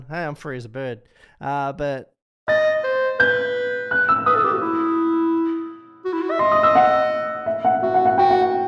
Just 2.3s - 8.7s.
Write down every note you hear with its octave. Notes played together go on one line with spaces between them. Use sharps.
D#5 A6
C5
B4 G6
F#6
E6
B4 D#6
A4
G4
F#4
E4
F#4
E4
F#4
E5
D#5 C6
D#6
E6
F#5
E5
F#5
F#4 E5
F#5
F#5
F#4 G5
F#5
F#5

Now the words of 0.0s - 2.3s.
Hey, I'm free as a bird. Uh, but